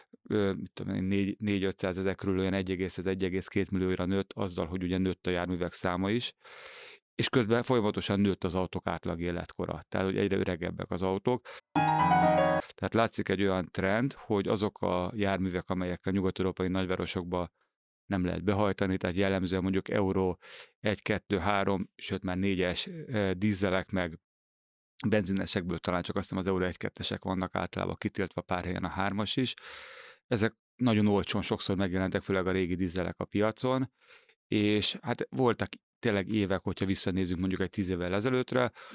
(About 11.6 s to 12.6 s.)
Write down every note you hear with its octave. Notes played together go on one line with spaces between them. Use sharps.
D#3 G#5
A#5
F2 B5
F#5
D#3 D#5
C#5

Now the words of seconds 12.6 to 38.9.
Tehát látszik egy olyan trend, hogy azok a járművek, amelyek a nyugat-európai nagyvárosokba nem lehet behajtani, tehát jellemzően mondjuk euró 1, 2, 3, sőt már 4-es dízelek meg benzinesekből talán csak azt hiszem az Euro 1 2 vannak általában kitiltva pár helyen a hármas is. Ezek nagyon olcsón sokszor megjelentek, főleg a régi dízelek a piacon, és hát voltak tényleg évek, hogyha visszanézünk mondjuk egy tíz évvel ezelőttre,